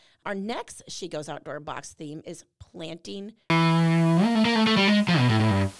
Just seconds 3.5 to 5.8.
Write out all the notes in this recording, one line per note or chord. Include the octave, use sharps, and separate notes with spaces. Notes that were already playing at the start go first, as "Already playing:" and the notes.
Already playing: E3
A#3
A3
A#3
A3
A3
G3
G#3
F3
B2
A2
A2
G2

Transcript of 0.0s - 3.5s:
Our next she goes outdoor box theme is planting